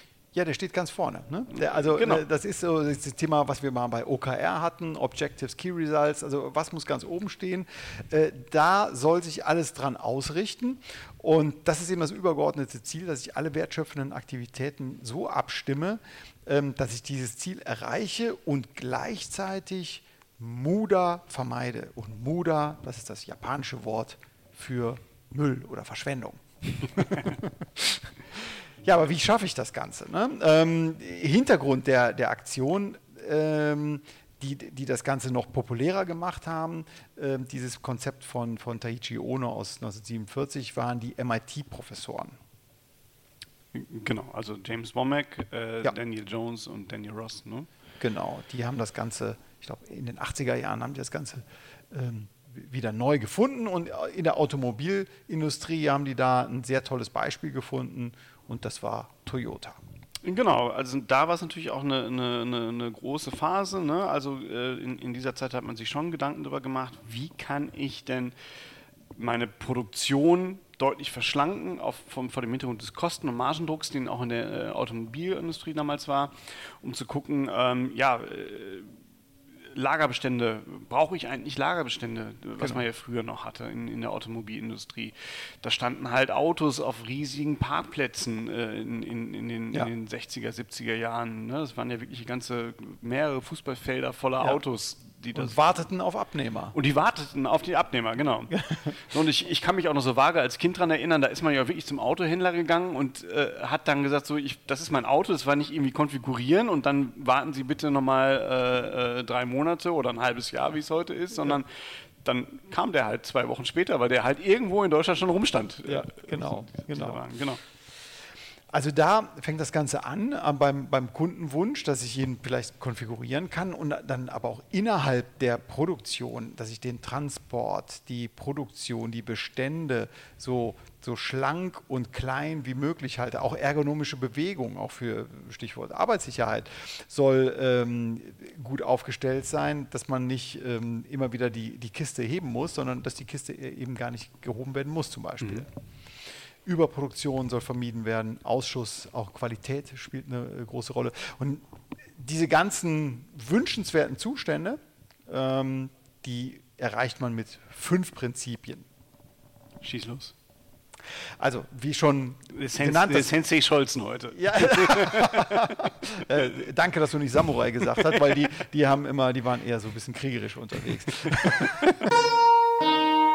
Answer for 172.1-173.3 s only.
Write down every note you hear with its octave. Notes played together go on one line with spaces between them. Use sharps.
A#4
D#4